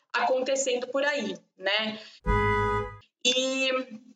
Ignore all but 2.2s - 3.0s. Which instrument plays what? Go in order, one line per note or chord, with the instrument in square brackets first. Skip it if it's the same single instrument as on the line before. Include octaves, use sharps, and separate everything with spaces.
[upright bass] G#1 A2 [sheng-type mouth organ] G#4 B4